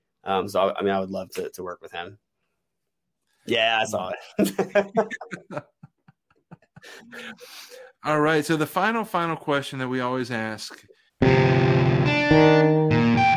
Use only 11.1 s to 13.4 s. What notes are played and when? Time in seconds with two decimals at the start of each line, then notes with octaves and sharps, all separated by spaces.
11.22 D2 C3 F3
12.06 D4
12.31 D#3
12.91 A#2
13.14 E2 G5